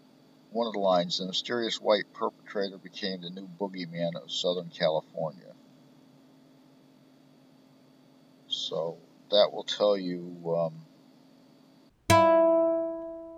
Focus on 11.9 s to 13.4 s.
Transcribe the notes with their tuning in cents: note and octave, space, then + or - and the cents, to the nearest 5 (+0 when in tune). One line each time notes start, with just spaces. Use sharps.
E4 +0